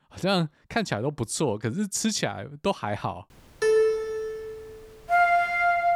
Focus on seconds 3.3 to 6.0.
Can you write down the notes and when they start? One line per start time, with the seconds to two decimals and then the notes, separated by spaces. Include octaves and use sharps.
3.62 A4
5.09 F5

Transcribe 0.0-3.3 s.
好像看起来都不错，可是吃起来都还好。